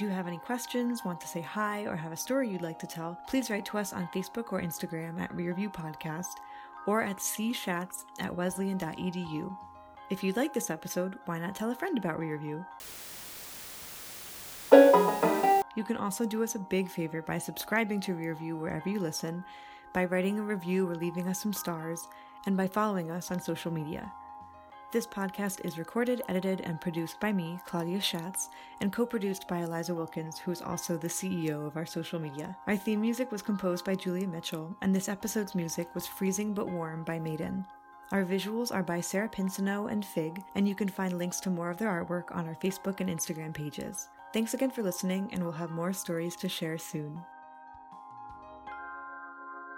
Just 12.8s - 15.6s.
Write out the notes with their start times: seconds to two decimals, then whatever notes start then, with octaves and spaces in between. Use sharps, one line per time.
14.72 C#4 D4 B4 C#5 F#5
14.93 F#3 G#4 B5
15.08 G#3
15.23 G3 A3 D#4
15.43 G4